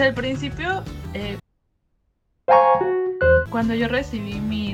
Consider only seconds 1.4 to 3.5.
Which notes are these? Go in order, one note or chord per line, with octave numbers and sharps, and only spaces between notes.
C5 F5 G5 G#5 A#5 C#6
F#4
E2 C5 F#6